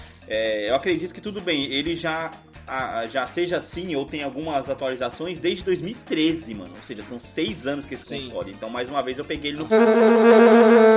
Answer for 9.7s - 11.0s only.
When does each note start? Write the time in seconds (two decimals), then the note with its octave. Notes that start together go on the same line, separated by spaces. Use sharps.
9.71 A3
9.79 A#3
9.86 A3
9.94 A#3
10.01 A3
10.09 A#3
10.17 A3
10.23 A#3
10.32 A3
10.39 A#3
10.47 A3
10.53 A#3
10.62 A3
10.69 A#3
10.77 A3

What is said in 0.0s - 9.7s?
É, eu acredito que tudo bem. Ele já já seja assim ou tem algumas atualizações desde 2013, mano. Ou seja, são seis anos que esse Sim. console. Então, mais uma vez, eu peguei ele no uhum.